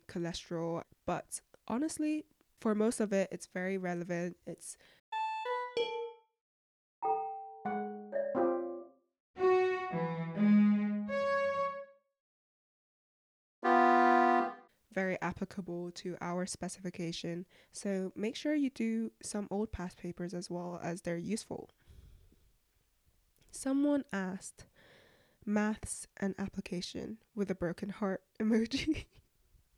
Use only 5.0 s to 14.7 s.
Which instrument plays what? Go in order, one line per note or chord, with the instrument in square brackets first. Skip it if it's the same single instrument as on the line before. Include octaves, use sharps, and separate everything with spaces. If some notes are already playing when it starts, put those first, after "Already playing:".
[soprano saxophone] A5
B4
[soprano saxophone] A4 [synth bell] A#4
[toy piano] A4 G5 A#5
[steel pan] G#3 F#5
[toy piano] C#5 D5 E5
[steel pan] C4 F4 G4
[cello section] F#4
E3
G#3
C#5
[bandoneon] B3 F4 G4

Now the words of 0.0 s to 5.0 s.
cholesterol, but honestly, for most of it, it's very relevant. It's